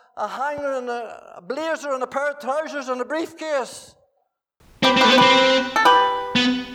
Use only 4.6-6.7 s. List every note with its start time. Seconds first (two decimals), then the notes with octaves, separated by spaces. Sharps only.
4.83 C4 G4 B4
4.97 C4
5.01 A3 G4 B4
5.09 B3
5.12 C5
5.18 C4 G4 B4
5.76 A4
5.85 G4 B4
6.36 B3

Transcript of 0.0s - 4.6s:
a hanger and a, blazer and a pair of trousers and a briefcase.